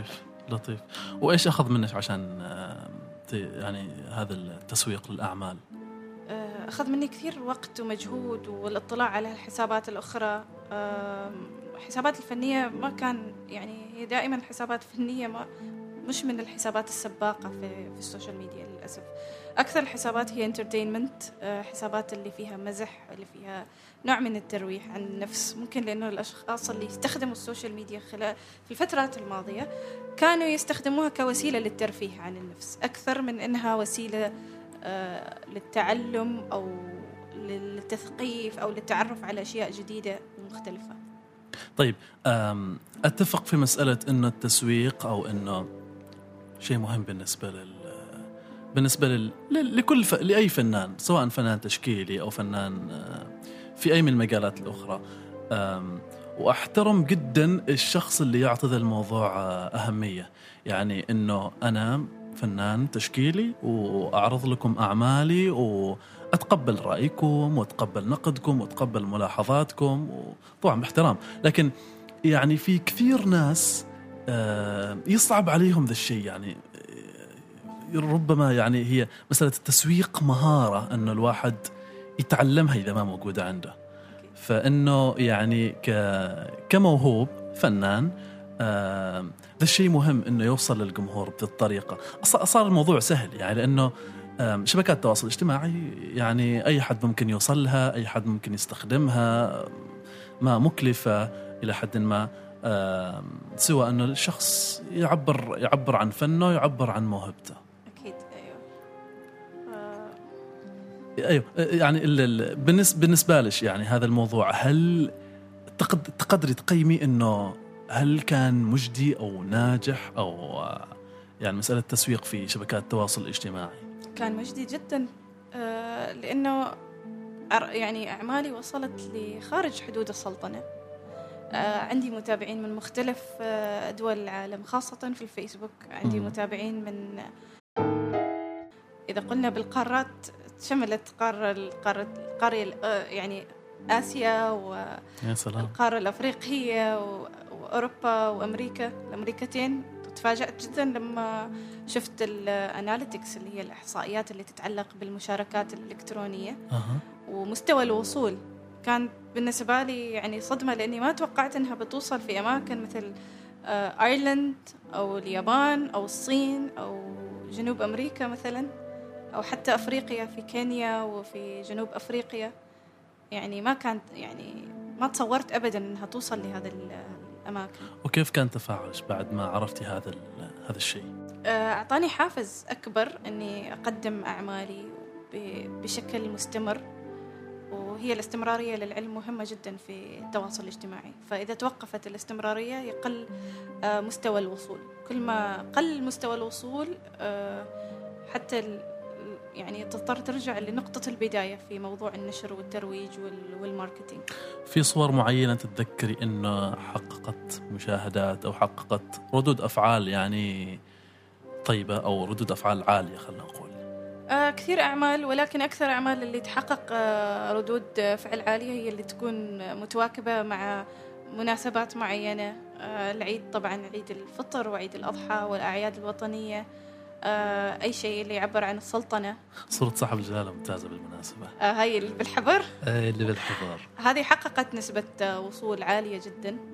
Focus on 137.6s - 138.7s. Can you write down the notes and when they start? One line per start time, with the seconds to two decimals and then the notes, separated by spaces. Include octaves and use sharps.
137.76 D#2 A2 A#3 A4 G5
138.13 E4 G#4 D#5 F5 F#5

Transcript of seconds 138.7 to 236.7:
إذا قلنا بالقارات شملت قارة القارة القارة يعني آسيا والقارة الأفريقية وأوروبا وأمريكا. الأمريكتين تفاجأت جدا لما شفت ال analytics اللي هي الإحصائيات اللي تتعلق بالمشاركات الإلكترونية. أه. ومستوى الوصول. كان بالنسبة لي يعني صدمة لأني ما توقعت أنها بتوصل في أماكن مثل ايرلند أو اليابان أو الصين أو جنوب أمريكا مثلا. أو حتى أفريقيا في كينيا وفي جنوب أفريقيا. يعني ما كانت يعني ما تصورت أبدا أنها توصل لهذا الأماكن. وكيف كان تفاعلك بعد ما عرفتي هذا هذا الشيء؟ آه، أعطاني حافز أكبر أني أقدم أعمالي بشكل مستمر وهي الاستمرارية للعلم مهمة جدا في التواصل الاجتماعي. فإذا توقفت الاستمرارية يقل آه، مستوى الوصول. كل ما قل مستوى الوصول آه، حتى يعني تضطر ترجع لنقطة البداية في موضوع النشر والترويج والماركتينج. في صور معينة تتذكري أنه حققت مشاهدات أو حققت ردود أفعال يعني طيبة أو ردود أفعال عالية خلينا نقول؟ آه كثير أعمال ولكن أكثر أعمال اللي تحقق آه ردود فعل عالية هي اللي تكون متواكبة مع مناسبات معينة. آه العيد طبعا عيد الفطر وعيد الأضحى والأعياد الوطنية. آه أي شيء اللي يعبر عن السلطنة. صورة صاحب الجلالة ممتازة بالمناسبة. آه هاي اللي بالحبر آه اللي بالحبر هذه حققت نسبة آه، وصول عالية جدا